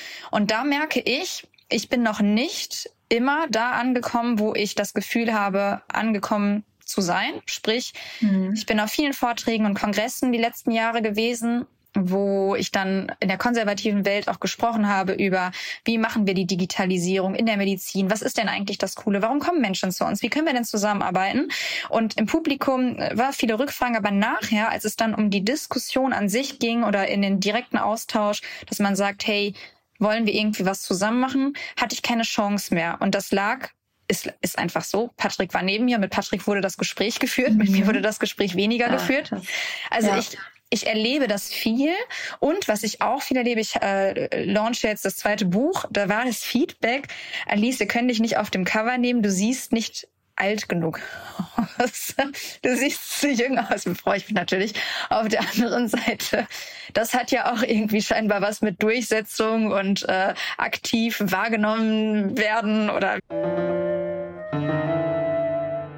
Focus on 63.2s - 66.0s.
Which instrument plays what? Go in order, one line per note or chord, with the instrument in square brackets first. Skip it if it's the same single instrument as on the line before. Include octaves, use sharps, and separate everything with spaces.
[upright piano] E3 [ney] D5
[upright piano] F3
F3
F3
[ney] D#5
[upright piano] D3
[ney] D#5
[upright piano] D#3
[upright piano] E3 [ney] E5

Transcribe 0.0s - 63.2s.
Und da merke ich, ich bin noch nicht immer da angekommen, wo ich das Gefühl habe, angekommen zu sein. Sprich, mhm. ich bin auf vielen Vorträgen und Kongressen die letzten Jahre gewesen wo ich dann in der konservativen Welt auch gesprochen habe über, wie machen wir die Digitalisierung in der Medizin? Was ist denn eigentlich das Coole? Warum kommen Menschen zu uns? Wie können wir denn zusammenarbeiten? Und im Publikum war viele Rückfragen, aber nachher, als es dann um die Diskussion an sich ging oder in den direkten Austausch, dass man sagt, hey, wollen wir irgendwie was zusammen machen, hatte ich keine Chance mehr. Und das lag ist, ist einfach so. Patrick war neben mir. Mit Patrick wurde das Gespräch geführt. Mhm. Mit mir mhm. wurde das Gespräch weniger ja, geführt. Also ja. ich, ich erlebe das viel. Und was ich auch viel erlebe, ich äh, launche jetzt das zweite Buch. Da war das Feedback. Alice, wir können dich nicht auf dem Cover nehmen. Du siehst nicht alt genug aus. Du siehst zu jung aus, freue ich mich natürlich. Auf der anderen Seite, das hat ja auch irgendwie scheinbar was mit Durchsetzung und äh, aktiv wahrgenommen werden oder